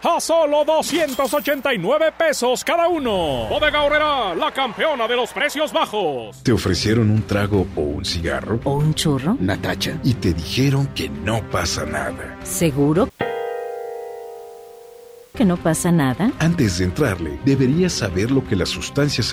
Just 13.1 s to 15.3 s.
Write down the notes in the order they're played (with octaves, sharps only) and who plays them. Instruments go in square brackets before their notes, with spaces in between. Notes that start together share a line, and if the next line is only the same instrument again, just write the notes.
[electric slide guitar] G#4 A#4 B4 D#5 F5 G5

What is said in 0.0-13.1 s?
a solo 289 pesos cada uno. Bodega Horrera, la campeona de los precios bajos. ¿Te ofrecieron un trago o un cigarro? ¿O un churro? Natacha. Y te dijeron que no pasa nada. ¿Seguro